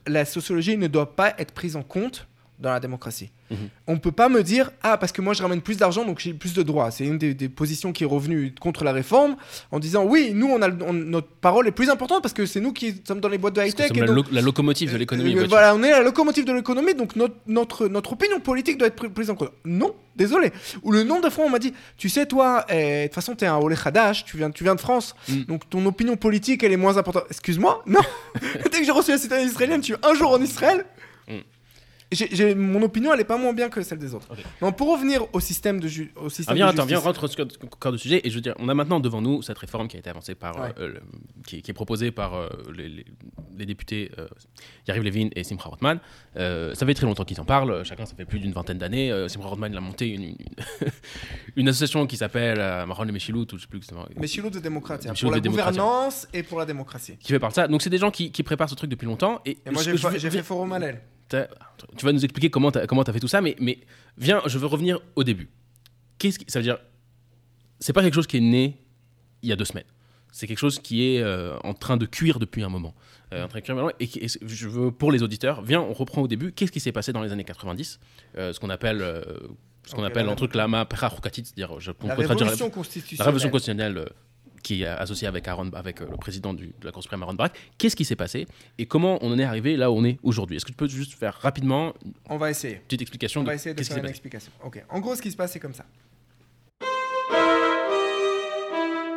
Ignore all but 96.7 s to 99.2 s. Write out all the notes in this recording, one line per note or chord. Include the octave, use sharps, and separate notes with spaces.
C5
E4 A#4 C5 D#5 E5
G4 D#5
E4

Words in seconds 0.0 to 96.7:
La sociologie ne doit pas être prise en compte dans la démocratie. Mhm. On ne peut pas me dire ah parce que moi je ramène plus d'argent donc j'ai plus de droits. C'est une des, des positions qui est revenue contre la réforme en disant oui nous on a on- notre parole est plus importante parce que c'est nous qui sommes dans les boîtes de high Parce que tech c'est et la, lo- la locomotive de l'économie. euh, voilà, on est la locomotive de l'économie, donc notre, notre, notre opinion politique doit être pr- prise en compte. Non, désolé. Ou le nombre de fois on m'a dit, tu sais toi, eh, de toute façon t'es un Olé Hadash, tu viens, tu viens de France, Mm. donc ton opinion politique elle est moins importante. Excuse-moi Non Dès que j'ai reçu la citoyenneté israélienne, tu es un jour en Israël Mm. Mon opinion elle est pas moins bien que celle des autres. Pour revenir au système de, ju- au système Ah, viens, de attends, viens, rentre le cœur du sujet. Et je veux dire, on a maintenant devant nous cette réforme qui a été avancée par, Ouais. euh, le- qui, qui est proposée par euh, les, les- les députés euh, Yariv Levin et Simcha Rothman. Euh, ça fait très longtemps qu'ils en parlent. Chacun, ça fait plus d'une vingtaine d'années. Simcha Rothman, il a monté une, une, une association qui s'appelle Maron et Meshilut, ou je sais plus exactement. Mais Chilou de démocratie, hein, pour la gouvernance et pour la démocratie. qui fait part de ça. Donc, c'est des gens qui, qui préparent ce truc depuis longtemps. Et, Et moi j'ai fait Forum Hallel. Tu vas nous expliquer comment tu as, comment as fait tout ça, mais, mais viens, je veux revenir au début. qu'est-ce qui- ça veut dire c'est pas quelque chose qui est né il y a deux semaines. C'est quelque chose qui est euh, en train de cuire depuis un moment. Euh, en train de cuire. Et, et je veux, pour les auditeurs, viens, on reprend au début. Qu'est-ce qui s'est passé dans les années 90 Euh, Ce qu'on appelle, ce qu'on Ok, appelle un truc lama perachrokatit, c'est-à-dire, je La révolution la constitutionnelle. révolution constitutionnelle qui est associée avec, Aaron, avec euh, le président du- de la Cour suprême, Aaron Barak. Qu'est-ce qui s'est passé et comment on en est arrivé là où on est aujourd'hui? Est-ce que tu peux juste faire rapidement une On va essayer. petite explication On de va essayer de faire une explication. Ok. En gros, ce qui se passe, c'est comme ça.